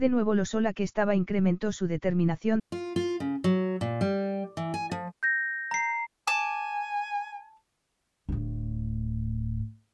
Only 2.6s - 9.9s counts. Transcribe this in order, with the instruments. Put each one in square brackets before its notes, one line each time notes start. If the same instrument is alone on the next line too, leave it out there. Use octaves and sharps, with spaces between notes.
[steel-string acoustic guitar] F4
F4
C#3
F#3
A#2
G3
E3
G#5
F3
[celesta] G6 A#6
[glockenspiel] A#5 C7
[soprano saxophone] G#5 [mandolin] A5 D6
[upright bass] D1 A2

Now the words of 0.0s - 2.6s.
de nuevo lo sola que estaba incrementó su determinación